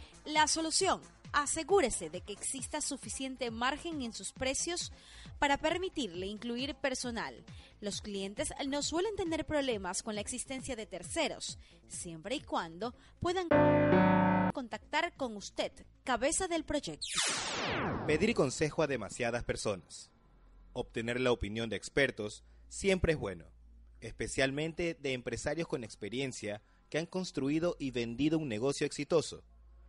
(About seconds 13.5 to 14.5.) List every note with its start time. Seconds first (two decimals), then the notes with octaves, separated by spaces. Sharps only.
13.51 G#1 D4
13.92 F#3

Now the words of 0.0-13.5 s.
La solución asegúrese de que exista suficiente margen en sus precios para permitirle incluir personal. Los clientes no suelen tener problemas con la existencia de terceros, siempre y cuando puedan